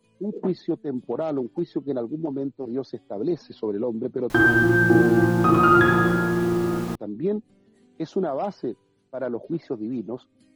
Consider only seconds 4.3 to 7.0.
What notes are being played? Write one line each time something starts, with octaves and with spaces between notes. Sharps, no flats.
A#2 G6
F3
A#2
F3
A#2 D#6
D#6
F6
F3
G#6